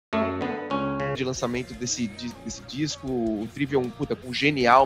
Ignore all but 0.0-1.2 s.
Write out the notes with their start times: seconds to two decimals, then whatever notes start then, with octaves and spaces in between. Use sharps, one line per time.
0.13 F#2 A3
0.41 D3 B3
0.70 C#2 C#4
1.00 C#3